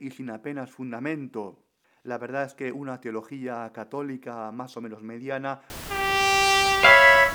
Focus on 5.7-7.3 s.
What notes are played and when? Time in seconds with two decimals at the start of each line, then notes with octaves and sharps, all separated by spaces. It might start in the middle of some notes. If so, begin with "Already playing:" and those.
5.92 G4
6.84 C#5 E5 F5 B5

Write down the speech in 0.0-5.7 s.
y sin apenas fundamento. La verdad es que una teología católica más o menos mediana